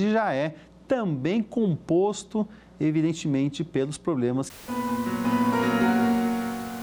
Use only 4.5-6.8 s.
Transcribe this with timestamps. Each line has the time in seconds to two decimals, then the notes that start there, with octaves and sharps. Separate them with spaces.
4.68 A#2 B3 B4
4.87 A#2
5.06 F#3
5.24 A#2 B3 B4
5.43 C#4
5.53 A#3 A#4
5.63 F#3
5.81 A#2 F#4
6.00 A#3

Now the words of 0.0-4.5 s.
e já é também composto, evidentemente, pelos problemas